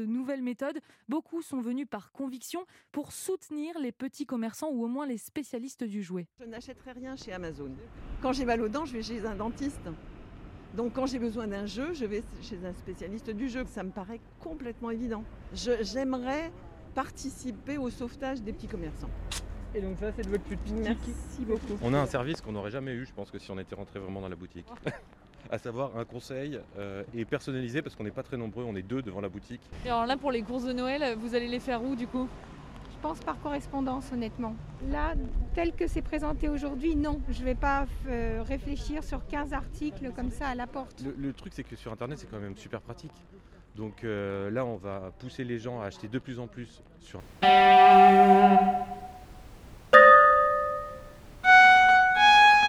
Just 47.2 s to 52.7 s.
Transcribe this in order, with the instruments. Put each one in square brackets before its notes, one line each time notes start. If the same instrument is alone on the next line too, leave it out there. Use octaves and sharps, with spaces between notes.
[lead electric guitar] G3 [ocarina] F#5
[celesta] C5 D5 D#6 A6 A#6
[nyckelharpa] F#5
G#5